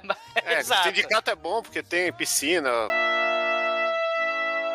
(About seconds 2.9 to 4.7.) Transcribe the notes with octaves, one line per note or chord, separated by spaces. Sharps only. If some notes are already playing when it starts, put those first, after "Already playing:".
Already playing: A#3 D4 F4 E5
A3 C#4 E4